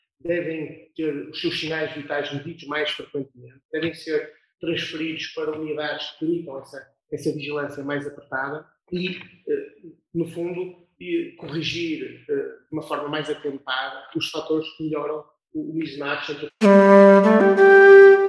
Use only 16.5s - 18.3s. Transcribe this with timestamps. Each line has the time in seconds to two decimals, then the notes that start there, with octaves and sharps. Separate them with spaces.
16.61 A3
16.65 G3
17.24 A3
17.41 G4
17.57 G4